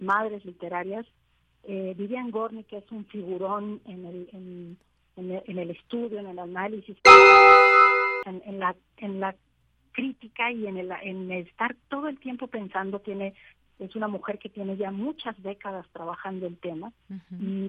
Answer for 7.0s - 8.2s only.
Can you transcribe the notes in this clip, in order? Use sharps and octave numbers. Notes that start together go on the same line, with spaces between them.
G4 B4 G5 A#5 D#6 E6 C7